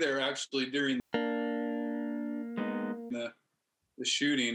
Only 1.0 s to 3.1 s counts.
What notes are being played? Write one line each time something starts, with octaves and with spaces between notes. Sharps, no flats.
A#3 D4
G#3 B3 D#4